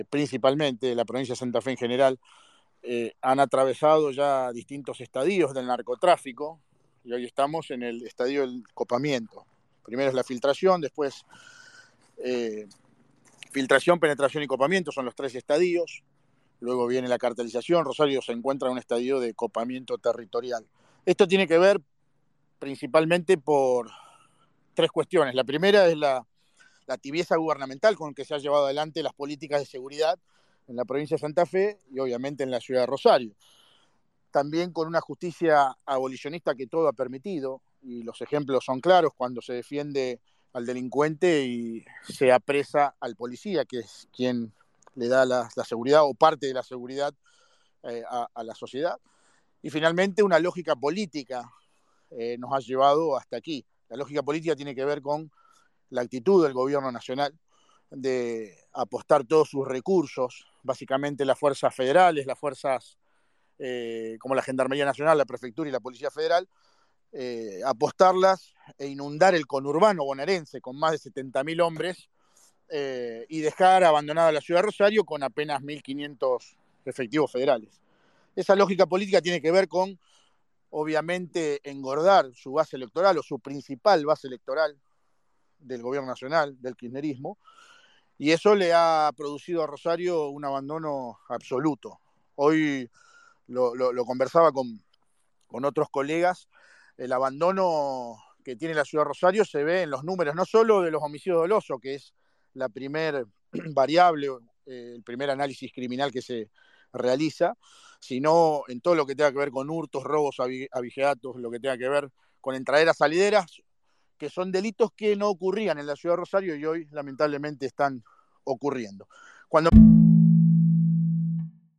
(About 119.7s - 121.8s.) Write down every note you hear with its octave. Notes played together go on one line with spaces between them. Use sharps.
E3 A3